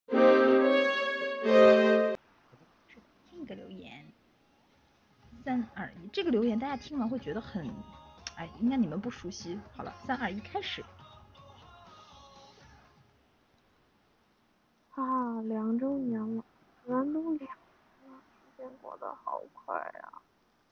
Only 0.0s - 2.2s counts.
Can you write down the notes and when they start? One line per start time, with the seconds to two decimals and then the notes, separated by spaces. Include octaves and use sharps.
0.12 A#3 C4 D#4 G4
0.62 C#5
1.44 A3 G4 C5 D#5